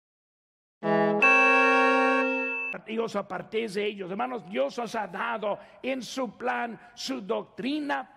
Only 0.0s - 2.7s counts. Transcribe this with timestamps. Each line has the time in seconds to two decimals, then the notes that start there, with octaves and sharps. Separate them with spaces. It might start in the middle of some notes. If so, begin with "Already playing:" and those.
0.84 E3 G#3
1.22 C4 A#4 C#5 G5 E7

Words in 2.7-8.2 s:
os apartéis de ellos. Hermanos, Dios os ha dado en su plan su doctrina